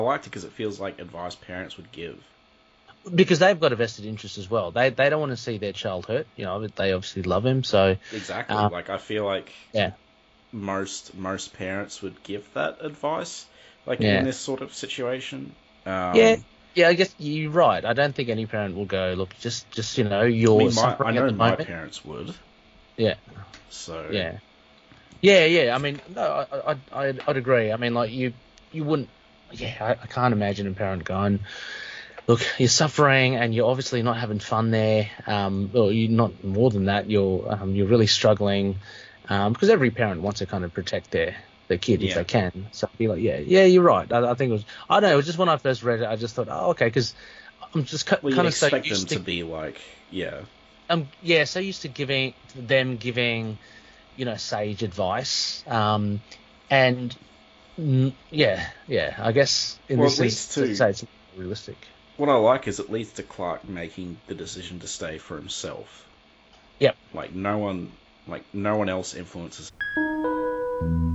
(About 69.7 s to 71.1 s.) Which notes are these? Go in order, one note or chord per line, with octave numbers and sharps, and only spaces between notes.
G#6
D#4
B4
E2